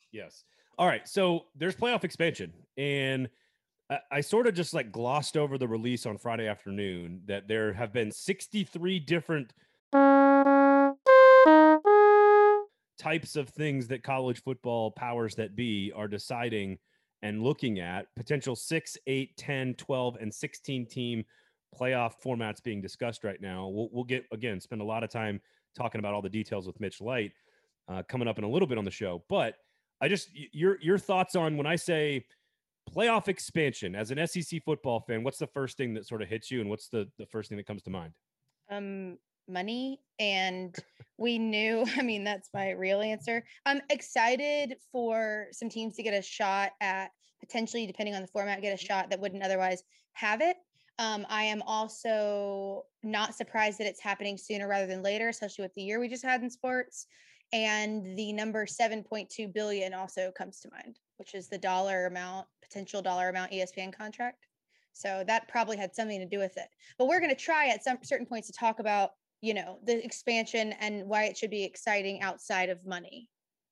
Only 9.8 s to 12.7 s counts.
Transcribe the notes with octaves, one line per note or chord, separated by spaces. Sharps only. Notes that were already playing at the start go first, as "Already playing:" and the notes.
C#4
C#4
C5
D#4
G#4